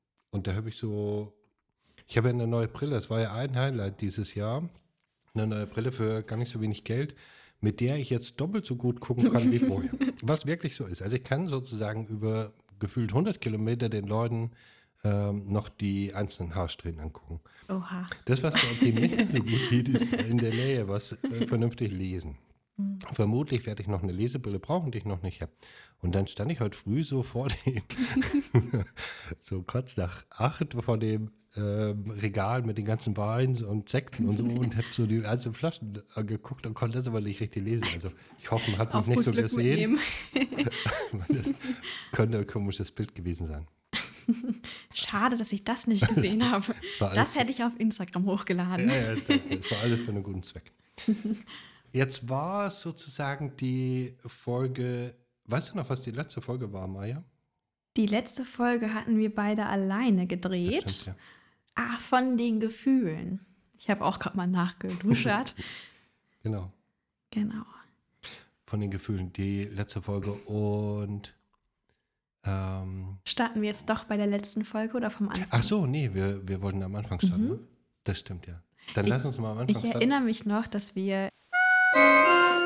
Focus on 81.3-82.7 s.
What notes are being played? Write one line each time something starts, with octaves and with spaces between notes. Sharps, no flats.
F#5
C#4 C5 D#5 B6 C#7
F4 F6